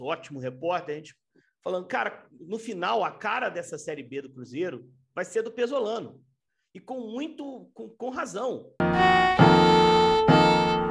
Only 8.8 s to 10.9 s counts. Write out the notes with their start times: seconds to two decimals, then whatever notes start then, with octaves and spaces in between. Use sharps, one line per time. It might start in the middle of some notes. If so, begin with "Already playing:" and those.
Already playing: F2 D#3 A#3 D#4
8.95 F#4
9.39 F2 D#3 A#3 D#4 A4
10.28 F2 D#3 A#3 D#4 A4